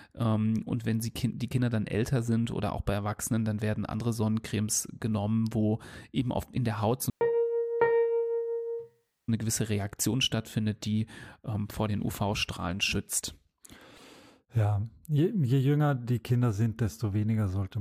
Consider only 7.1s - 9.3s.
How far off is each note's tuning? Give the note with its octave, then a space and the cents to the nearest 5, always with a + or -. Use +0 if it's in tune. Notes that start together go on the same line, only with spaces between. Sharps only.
A#4 +0
A#4 -10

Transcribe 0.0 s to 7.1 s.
Ähm, und wenn sie kind, die Kinder dann älter sind oder auch bei Erwachsenen, dann werden andere Sonnencremes genommen, wo eben auf in der Haut so